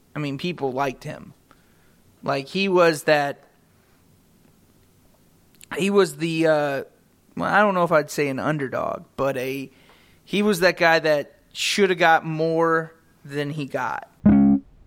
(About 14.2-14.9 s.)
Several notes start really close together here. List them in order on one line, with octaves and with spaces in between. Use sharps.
G#3 D4 C#4